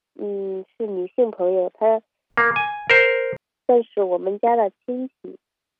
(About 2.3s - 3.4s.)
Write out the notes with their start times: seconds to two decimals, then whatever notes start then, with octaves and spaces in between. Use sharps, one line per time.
2.37 A#3
2.56 G#5
2.90 A#4 C5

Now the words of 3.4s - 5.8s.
算是我们家的亲戚。